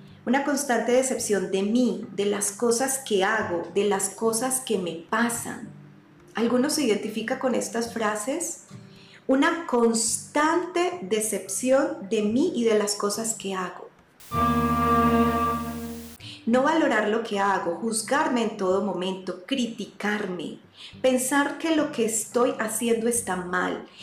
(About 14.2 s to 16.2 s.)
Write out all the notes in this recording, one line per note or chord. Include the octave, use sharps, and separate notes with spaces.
E2 D#3 A#3 D6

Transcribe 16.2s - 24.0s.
No valorar lo que hago, juzgarme en todo momento, criticarme, pensar que lo que estoy haciendo está mal